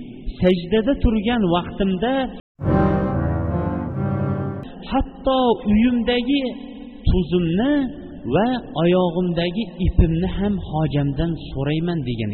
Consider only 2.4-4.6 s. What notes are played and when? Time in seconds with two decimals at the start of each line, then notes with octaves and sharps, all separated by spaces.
2.62 F#1 C#2 D#3 F3 G3 C4
3.08 E2 G#2 C#3
3.46 G1 D3 F3
3.90 F#1 G#2 C#3 G3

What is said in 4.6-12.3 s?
hatto uyimdagi tuzimni va oyog'imdagi ipimni ham hojamdan so'rayman degan